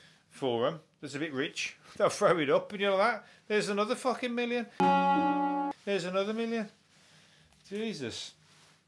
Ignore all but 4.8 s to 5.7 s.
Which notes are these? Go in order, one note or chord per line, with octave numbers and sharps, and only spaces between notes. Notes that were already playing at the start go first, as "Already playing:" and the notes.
Already playing: F#3 C#4
D4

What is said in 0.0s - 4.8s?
for them that's a bit rich. They'll throw it up, and you know that. There's another fucking million.